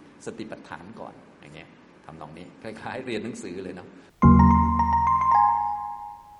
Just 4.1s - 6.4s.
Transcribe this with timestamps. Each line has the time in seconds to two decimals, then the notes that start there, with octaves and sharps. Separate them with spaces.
4.22 D#2 C#3 F#3 A#3 C6
4.39 A#5
4.51 C6
4.79 A#5
4.93 A#5
5.07 C6
5.21 C6
5.31 A#5
5.35 G#5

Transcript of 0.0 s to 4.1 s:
สติปัฏฐานก่อนอย่างเงี้ยทำตรงนี้คล้ายๆ เรียนหนังสือเลยเนาะ